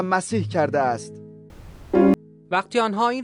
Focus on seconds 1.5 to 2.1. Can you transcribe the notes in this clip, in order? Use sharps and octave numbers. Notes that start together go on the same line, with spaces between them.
G3 C#4 F4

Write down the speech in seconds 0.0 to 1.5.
مسیح کرده است.